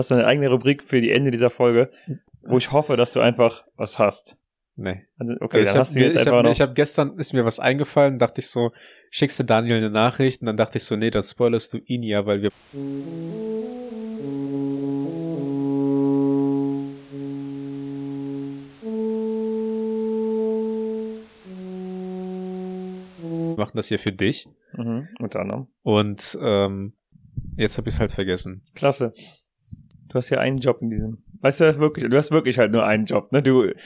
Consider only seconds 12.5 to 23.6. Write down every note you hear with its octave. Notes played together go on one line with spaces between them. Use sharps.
C#3
E3
A3
B3
A3
C#3
C#3
C#3
E3
C#3
C#3
A3
F#3
E3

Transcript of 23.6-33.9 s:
machen das hier für dich. mhm, unter anderem. Und ähm, jetzt habe ich es halt vergessen. Klasse. Du hast ja einen Job in diesem. Weißt du, wirklich, du hast wirklich halt nur einen Job, ne? Du,